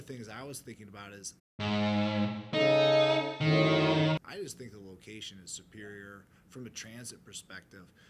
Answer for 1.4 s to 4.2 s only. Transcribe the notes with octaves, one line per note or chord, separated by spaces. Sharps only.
G#2
C#3 D#4 A4
F#2 A2 D3 D#3